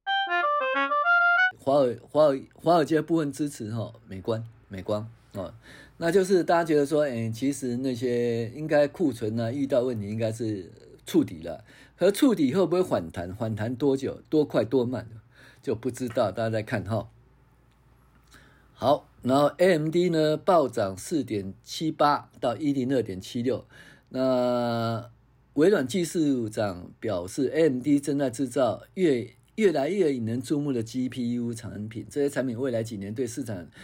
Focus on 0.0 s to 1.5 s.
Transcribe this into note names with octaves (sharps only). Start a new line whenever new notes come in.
G5
F4
D5
C5
C#4
D5
F5
F5
F#5